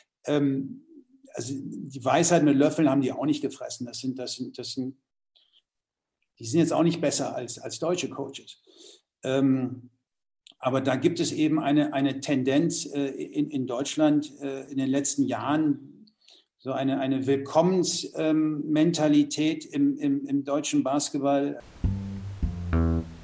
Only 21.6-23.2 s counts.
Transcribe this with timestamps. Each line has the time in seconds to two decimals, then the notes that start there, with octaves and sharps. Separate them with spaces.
21.84 G2
22.43 F2
22.72 E2